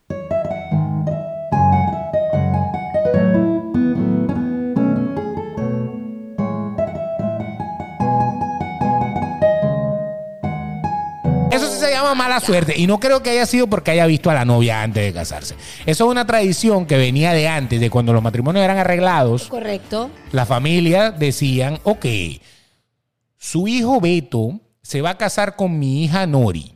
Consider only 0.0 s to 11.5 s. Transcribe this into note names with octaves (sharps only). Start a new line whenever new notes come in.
C#5
E5
E5
F#5
G#2 D#3 G#3
D#5
E5
F#2 C#3 G#3 G#5
F#5
F#5
E5
D#5
F#2 C#3 G#3 F#5
G#5
F#5
D#5
B4
A2 F#3 A3 C#5
E4
B3
A2 F#3 A3 B3
C#4
B3
B2 A3 C#4
C#4
G#4
A4
B2 A3 C#5
A2 G#3 C#5
E5
F#5
E5
A2 G#3 E5
F#5
G#5
F#5
B2 G#3 G#5
G#5
G#5
F#5
B2 G#3 G#5
F#5
F#5
G#5
D#5
D#2 C#3 G#3
D#2 C#3 G#3 F#5
G#5
E2 C#3 F#3 F#5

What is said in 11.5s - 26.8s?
Eso sí se llama mala suerte. Y no creo que haya sido porque haya visto a la novia antes de casarse. Eso es una tradición que venía de antes, de cuando los matrimonios eran arreglados. Correcto. La familia decían, ok, su hijo Beto se va a casar con mi hija Nori.